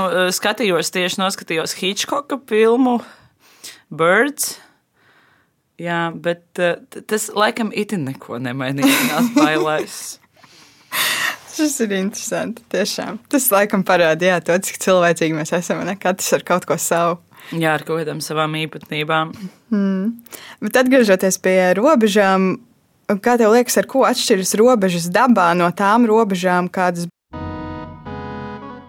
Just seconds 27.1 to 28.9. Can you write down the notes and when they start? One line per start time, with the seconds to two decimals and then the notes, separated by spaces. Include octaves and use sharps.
27.33 F#1 F2 D#3 B3 D#4
28.06 F1 F2 C#3 G#3 B3
28.62 C#4
28.70 B3